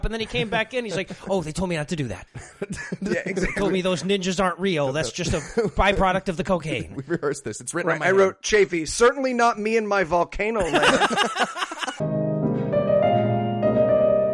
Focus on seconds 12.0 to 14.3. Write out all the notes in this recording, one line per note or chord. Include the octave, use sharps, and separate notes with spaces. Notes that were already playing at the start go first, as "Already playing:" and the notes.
Already playing: C3 D#3 G#3 D#5
C3 G3 A#3
D5
D#5
A#2 G#3 F5
C3 G3 A#3 D#5
D#5
D5
D#5